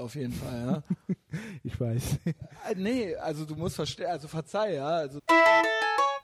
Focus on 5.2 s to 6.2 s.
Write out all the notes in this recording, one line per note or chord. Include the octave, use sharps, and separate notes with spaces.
E4 E5
A4
A4
G#5
C#5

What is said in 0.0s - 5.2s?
auf jeden Fall, ja. Ich weiß. Äh, nee, also du musst verstehen, also verzeih, ja, also